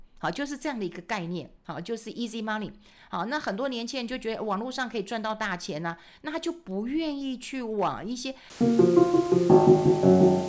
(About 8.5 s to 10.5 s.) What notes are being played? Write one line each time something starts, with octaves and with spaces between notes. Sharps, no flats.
A#3
F3
F4
F4
F3
G#1
G#1
G#1
F#2
G#1